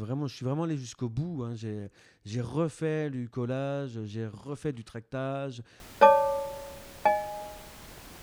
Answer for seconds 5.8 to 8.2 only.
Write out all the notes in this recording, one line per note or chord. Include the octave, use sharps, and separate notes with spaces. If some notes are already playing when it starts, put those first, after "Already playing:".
C#5 D5 A5 D6
D#5 G#5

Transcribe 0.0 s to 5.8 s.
vraiment, je suis vraiment allé jusqu'au bout. hein. J'ai, j'ai refait du collage, j'ai refait du tractage.